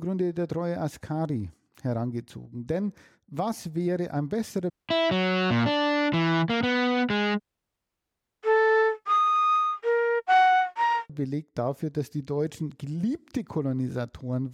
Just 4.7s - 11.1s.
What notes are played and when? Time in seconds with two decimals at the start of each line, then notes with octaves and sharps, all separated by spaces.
4.90 E4
5.11 F#3
5.50 A#2
5.66 D4
6.13 E3
6.50 A#3
6.63 B3
7.10 G#3
8.45 A4
9.07 D#6
9.84 A#4
10.27 F#5
10.78 A#5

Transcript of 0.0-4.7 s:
Grunde der treue Askari herangezogen. Denn was wäre ein besserer